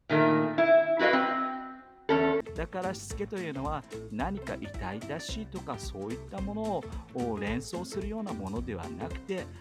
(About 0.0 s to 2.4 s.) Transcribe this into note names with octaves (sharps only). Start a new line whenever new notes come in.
A#2 D#3 A3
E4
E4 F#4 B4 D#5 F5
C4
E2 C#4 A4